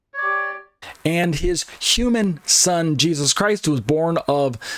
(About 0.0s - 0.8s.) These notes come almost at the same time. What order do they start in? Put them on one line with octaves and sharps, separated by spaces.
C#5 D5 G4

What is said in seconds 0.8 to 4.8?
and His human Son Jesus Christ, who was born of